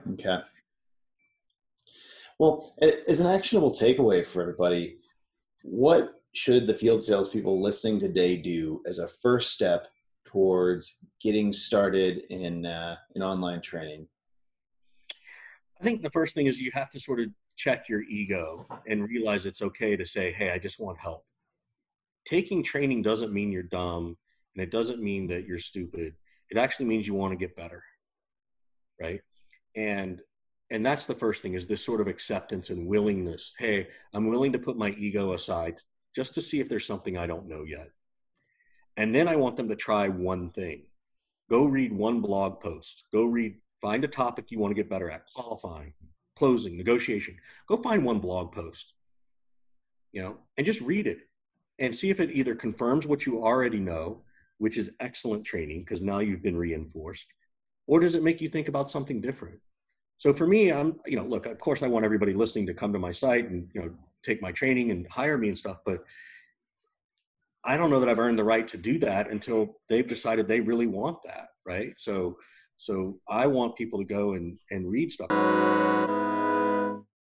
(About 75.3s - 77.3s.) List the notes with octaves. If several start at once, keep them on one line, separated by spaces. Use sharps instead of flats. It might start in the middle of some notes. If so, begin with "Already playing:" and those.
Already playing: G#2 F#3 C#4 F#4 B4
G#2 G#3 B3 E4 B4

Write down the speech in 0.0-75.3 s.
yeah. Okay. Well, as an actionable takeaway for everybody, what should the field salespeople listening today do as a first step towards getting started in uh, in online training? I think the first thing is you have to sort of check your ego and realize it's okay to say, "Hey, I just want help." Taking training doesn't mean you're dumb and it doesn't mean that you're stupid. It actually means you want to get better. Right. And and that's the first thing is this sort of acceptance and willingness. Hey, I'm willing to put my ego aside just to see if there's something I don't know yet. And then I want them to try one thing. Go read one blog post. Go read, find a topic you want to get better at, qualifying, closing, negotiation. Go find one blog post, you know, and just read it and see if it either confirms what you already know which is excellent training because now you've been reinforced? Or does it make you think about something different? So for me, I'm, you know, look, of course I want everybody listening to come to my site and, you know, take my training and hire me and stuff, but I don't know that I've earned the right to do that until they've decided they really want that, right? So so I want people to go and, and read stuff.